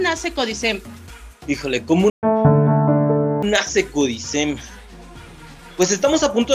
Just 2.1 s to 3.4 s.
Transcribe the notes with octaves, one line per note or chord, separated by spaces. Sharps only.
A3
D3
A3
D4
A4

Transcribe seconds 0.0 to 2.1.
nace Codicem. Híjole, ¿cómo